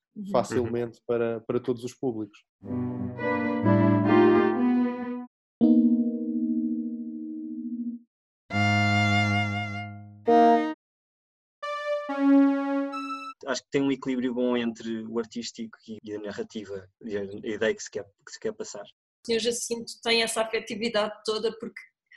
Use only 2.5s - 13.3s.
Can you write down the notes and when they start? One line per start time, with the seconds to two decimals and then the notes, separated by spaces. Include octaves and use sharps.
2.64 G2 B2
3.18 A#3 D4 B4
3.62 A2 G3 D4 E4
4.05 A3 A#3 D#4 F4 G4
4.54 B3
5.61 A#3 B3 D#4
8.52 G#2 F5
10.27 A#3 D#4
11.62 D5
12.09 C#4
12.92 E6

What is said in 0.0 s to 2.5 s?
Uhum. facilmente para, para todos os públicos.